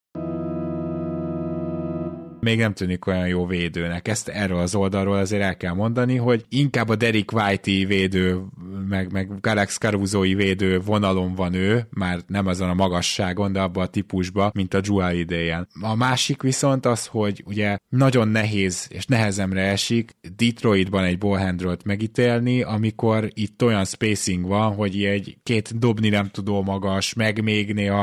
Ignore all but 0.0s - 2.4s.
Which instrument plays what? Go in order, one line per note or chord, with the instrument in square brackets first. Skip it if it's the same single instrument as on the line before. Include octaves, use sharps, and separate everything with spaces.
[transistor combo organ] F2 D#3 B3 D#4 E4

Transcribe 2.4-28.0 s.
még nem tűnik olyan jó védőnek. Ezt erről az oldalról azért el kell mondani, hogy inkább a Derek White-i védő, meg, meg Galax Caruso-i védő vonalon van ő, már nem azon a magasságon, de abban a típusban, mint a Joel idején. A másik viszont az, hogy ugye nagyon nehéz és nehezemre esik Detroitban egy ballhandrolt megítélni, amikor itt olyan spacing van, hogy egy két dobni nem tudó magas, meg még néha